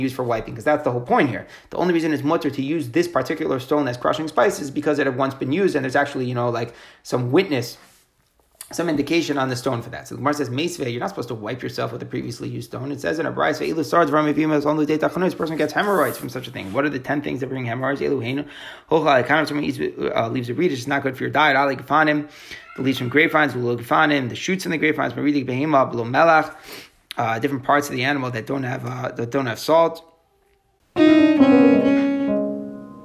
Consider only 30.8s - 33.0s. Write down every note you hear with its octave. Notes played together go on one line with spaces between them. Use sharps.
D#4 F4
E4
D4
C4 C#4
B3
A#3
G#3
C#4
G#3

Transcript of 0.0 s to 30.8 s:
used for wiping, because that's the whole point here. The only reason it's mutter to use this particular stone that's crushing spices is because it had once been used, and there's actually you know like some witness some indication on the stone for that. So the Gemara says, Meisve, you're not supposed to wipe yourself with a previously used stone. It says in a bride, this person gets hemorrhoids from such a thing. What are the 10 things that bring hemorrhoids? Someone eats, uh, leaves a reed, it's not good for your diet. Ali Gafanim, the leaves from grapevines, Gafanim, the shoots in the grapevines, Maridik Behema, uh, different parts of the animal that don't have, uh, that don't have salt.